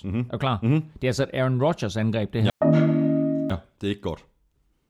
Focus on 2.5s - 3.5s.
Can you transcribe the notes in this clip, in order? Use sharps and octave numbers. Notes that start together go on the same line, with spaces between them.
D#3 A#3 C#4 E4 D#5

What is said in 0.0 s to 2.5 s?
Mm-hmm. Er du klar? Mm-hmm. Det er altså et Aaron Rodgers angreb, det her.